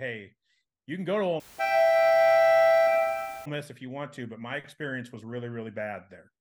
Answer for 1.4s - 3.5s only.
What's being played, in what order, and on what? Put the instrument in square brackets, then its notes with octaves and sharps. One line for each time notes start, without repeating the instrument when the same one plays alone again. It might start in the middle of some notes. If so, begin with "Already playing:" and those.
[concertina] E5 G5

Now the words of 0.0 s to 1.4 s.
"Hey, you can go to Ole